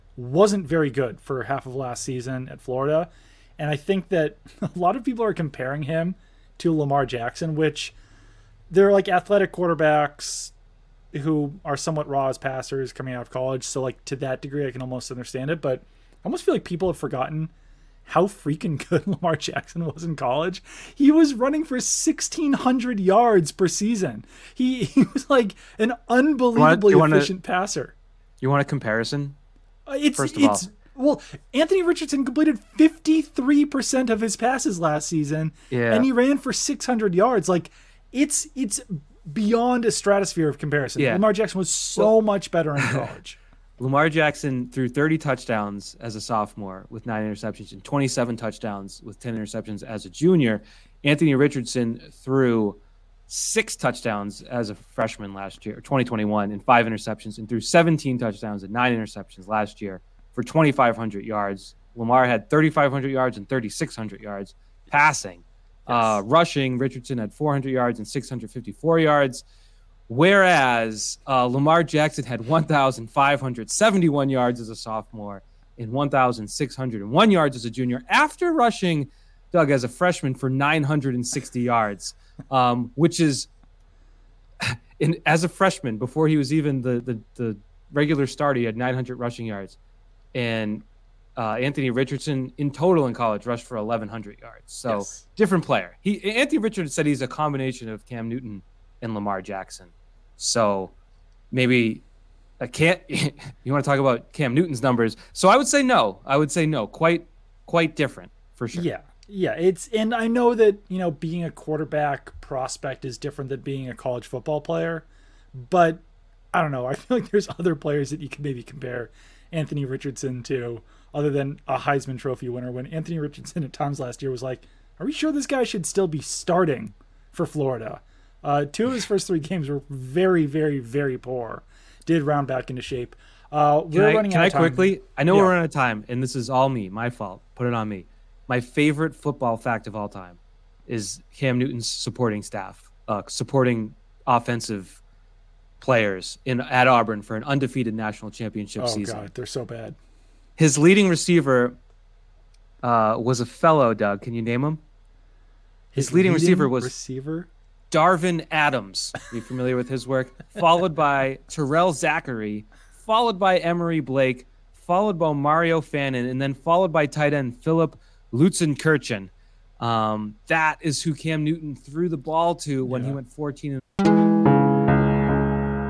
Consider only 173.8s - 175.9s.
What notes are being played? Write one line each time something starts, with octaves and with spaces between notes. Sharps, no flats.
G3
E3 G#3
C#3
C#2
C#2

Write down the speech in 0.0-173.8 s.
wasn't very good for half of last season at Florida, and I think that a lot of people are comparing him to Lamar Jackson, which they're like athletic quarterbacks who are somewhat raw as passers coming out of college. So like to that degree, I can almost understand it. But I almost feel like people have forgotten how freaking good Lamar Jackson was in college. He was running for 1,600 yards per season. He he was like an unbelievably you wanna- efficient passer. You want a comparison? Uh, It's First of it's well, Anthony Richardson completed 53% of his passes last season Yeah. and he ran for 600 yards. Like it's it's beyond a stratosphere of comparison. Yeah. Lamar Jackson was so much better in college. Lamar Jackson threw 30 touchdowns as a sophomore with nine interceptions and 27 touchdowns with 10 interceptions as a junior. Anthony Richardson threw six touchdowns as a freshman last year, 2021, and five interceptions, and threw 17 touchdowns and nine interceptions last year for 2,500 yards. Lamar had 3,500 yards and 3,600 yards passing. Uh, rushing, Richardson had 400 yards and 654 yards. Whereas uh, Lamar Jackson had 1,571 yards as a sophomore and 1,601 yards as a junior after rushing Doug as a freshman for 960 yards, um, which is in, as a freshman before he was even the, the, the regular starter, he had 900 rushing yards. And uh, Anthony Richardson in total in college rushed for 1,100 yards. So Yes. different player. He Anthony Richardson said he's a combination of Cam Newton and Lamar Jackson. So maybe I can't. You want to talk about Cam Newton's numbers? So I would say no. I would say no. Quite quite different for sure. Yeah. Yeah, it's and I know that, you know, being a quarterback prospect is different than being a college football player, but I don't know. I feel like there's other players that you could maybe compare Anthony Richardson to other than a Heisman Trophy winner when Anthony Richardson at times last year was like, "Are we sure this guy should still be starting for Florida?" Uh, two of his first three games were very, very, very poor. Did round back into shape. Uh, we're I, running can out I of time. quickly? I know Yeah. we're running out of time, and this is all me, my fault. Put it on me. My favorite football fact of all time is Cam Newton's supporting staff, uh, supporting offensive players in at Auburn for an undefeated national championship season. Oh season. god, they're so bad. His leading receiver uh, was a fellow. Doug, can you name him? His leading receiver was receiver. Darvin Adams. Are you familiar with his work? Followed by Terrell Zachary, followed by Emory Blake, followed by Mario Fannin, and then followed by tight end Philip Lutzenkirchen. Um, that is who Cam Newton threw the ball to when he went 14 and